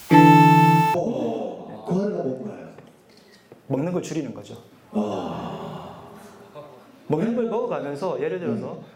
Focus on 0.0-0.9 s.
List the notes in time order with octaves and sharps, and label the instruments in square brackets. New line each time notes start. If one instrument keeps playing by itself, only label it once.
[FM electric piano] D3 E3 [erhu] A4